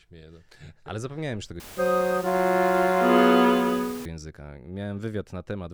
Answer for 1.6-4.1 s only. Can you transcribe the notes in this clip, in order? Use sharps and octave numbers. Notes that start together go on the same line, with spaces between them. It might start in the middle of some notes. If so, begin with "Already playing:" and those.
F#3 C5 D#6
F#3 F4
B3 G#4